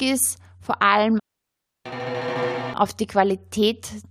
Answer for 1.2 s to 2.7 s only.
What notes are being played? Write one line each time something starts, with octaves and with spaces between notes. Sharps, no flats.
A#2
B2
A#2
B2
A#2
B2
A#2
B2
A#2
B2